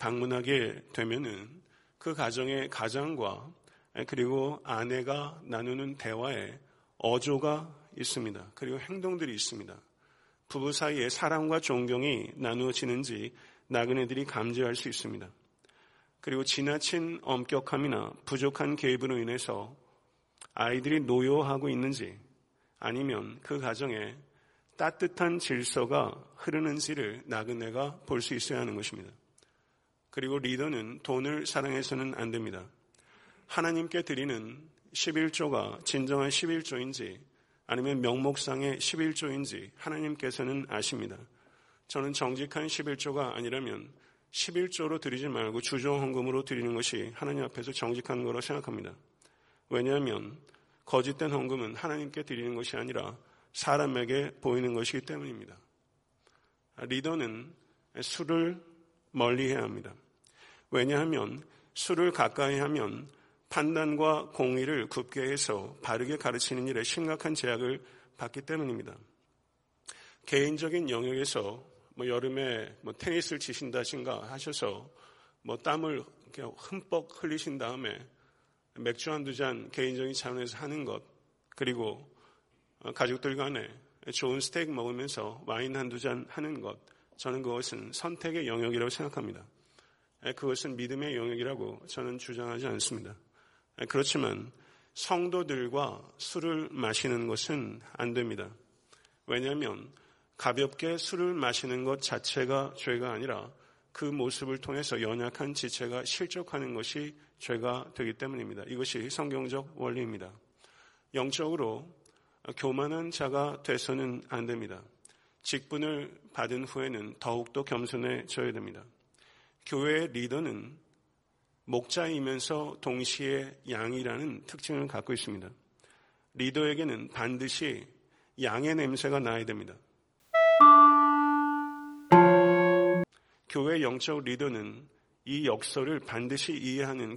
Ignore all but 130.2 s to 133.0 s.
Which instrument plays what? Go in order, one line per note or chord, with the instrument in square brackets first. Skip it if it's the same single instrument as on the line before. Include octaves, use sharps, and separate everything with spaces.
[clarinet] E5
[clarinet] D4 [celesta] D6
[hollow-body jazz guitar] F3 [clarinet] C#5 [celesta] A5